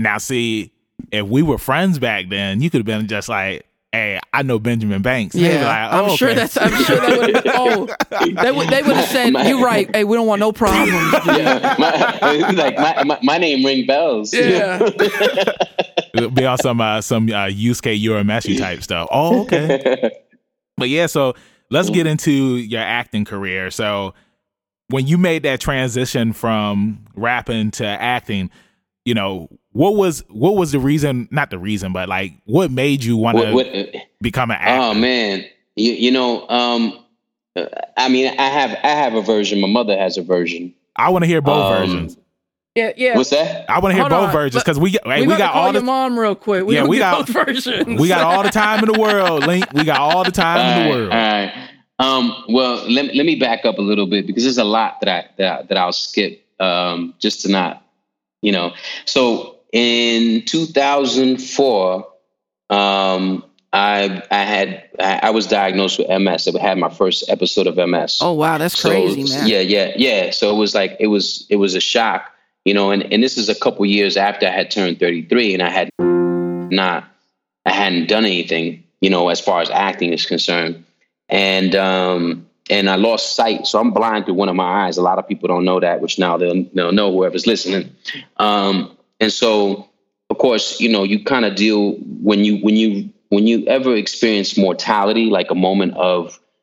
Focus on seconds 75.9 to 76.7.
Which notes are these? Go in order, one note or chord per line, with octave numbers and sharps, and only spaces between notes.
F3 C4 F4